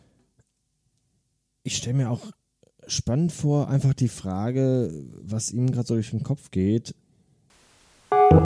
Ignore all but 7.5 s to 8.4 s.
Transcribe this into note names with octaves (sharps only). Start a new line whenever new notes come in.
G#4 F#5 D6
F2 D#3 E3